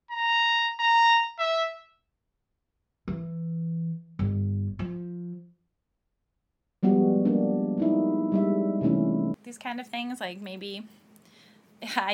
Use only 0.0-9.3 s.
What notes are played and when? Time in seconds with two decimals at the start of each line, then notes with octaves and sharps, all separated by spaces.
0.11 A#5
0.80 A#5
1.39 E5
3.08 E3
4.19 G1
4.79 F3
6.83 F3 G3 G#3 B3 F#4
7.25 A#3 D4
7.77 G#3 D#4 E4
8.32 G3 G#3 E5
8.81 C3 E3 A3 C#4 E4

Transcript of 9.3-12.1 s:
these kind of things. Like maybe I